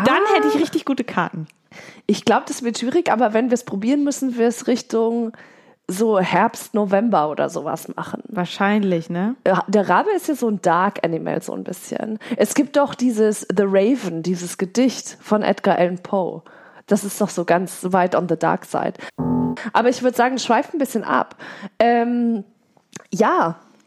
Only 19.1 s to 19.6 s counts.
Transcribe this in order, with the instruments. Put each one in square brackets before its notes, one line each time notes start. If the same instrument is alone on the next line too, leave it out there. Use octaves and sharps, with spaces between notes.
[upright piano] E1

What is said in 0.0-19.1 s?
dann hätte ich richtig gute Karten. Ich glaube, das wird schwierig, aber wenn wir es probieren, müssen wir es Richtung so Herbst, November oder sowas machen. Wahrscheinlich, ne? Ja, Der Rabe ist ja so ein Dark Animal, so ein bisschen. Es gibt doch dieses The Raven, dieses Gedicht von Edgar Allan Poe. Das ist doch so ganz weit on the dark side.